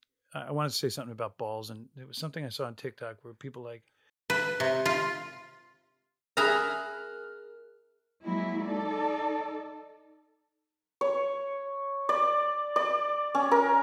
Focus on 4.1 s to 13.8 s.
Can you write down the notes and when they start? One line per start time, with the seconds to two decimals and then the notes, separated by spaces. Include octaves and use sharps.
4.30 B4
4.60 C3
4.86 F4
6.37 G#4 A#4 E5 A#5 F6 F#6
8.23 F#3 G#3 A#3 E4
8.65 D#4 A4 D5
11.01 C#5
12.09 D5
12.76 D5
13.35 C#4
13.51 A#4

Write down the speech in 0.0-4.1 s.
I wanted to say something about balls, and it was something I saw on TikTok where people like